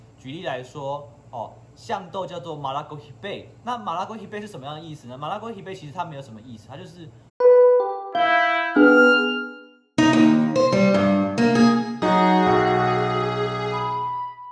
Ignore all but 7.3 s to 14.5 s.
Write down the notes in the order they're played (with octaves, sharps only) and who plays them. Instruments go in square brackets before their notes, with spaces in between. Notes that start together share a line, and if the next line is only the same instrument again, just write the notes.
[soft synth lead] B4
G4
[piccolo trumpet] E4 [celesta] F5 [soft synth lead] G6
[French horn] B3 [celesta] D4 [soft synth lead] G#4 [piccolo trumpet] F6
[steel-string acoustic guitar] D#4
D#2
C5
G3
G2
A#3
G#4
[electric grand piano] F#3 D#4 [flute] F#4 [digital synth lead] G#4
[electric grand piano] B1
[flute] B5